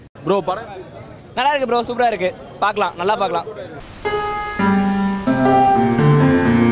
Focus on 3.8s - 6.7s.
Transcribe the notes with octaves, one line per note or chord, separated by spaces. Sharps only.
G#4
G3
C3
G4
A#2
D3
F2
A#2